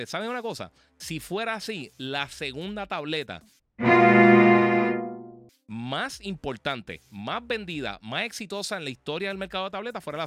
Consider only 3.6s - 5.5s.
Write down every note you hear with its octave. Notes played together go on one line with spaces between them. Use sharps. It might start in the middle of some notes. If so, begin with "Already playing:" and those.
B2 G#3 A#3 F4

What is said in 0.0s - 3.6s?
¿Saben una cosa? Si fuera así, la segunda tableta